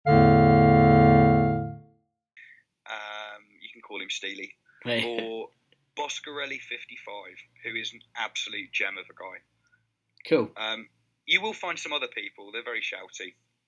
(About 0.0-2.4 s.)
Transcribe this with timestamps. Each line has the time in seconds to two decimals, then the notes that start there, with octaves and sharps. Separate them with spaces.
0.07 E2 A2 D3 A3 F5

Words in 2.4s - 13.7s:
Um, you can call him Steely, or Boscarelli 55, who is an absolute gem of a guy. Cool. Um, you will find some other people; they're very shouty,